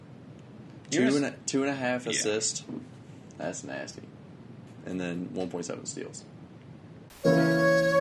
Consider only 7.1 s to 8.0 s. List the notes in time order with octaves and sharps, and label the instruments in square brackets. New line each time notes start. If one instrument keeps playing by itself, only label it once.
[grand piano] C#3 E3 A#3 E4 A#4 [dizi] C#5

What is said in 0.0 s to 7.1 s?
Two and a, two and a half Yeah. assists. That's nasty. And then one point seven steals.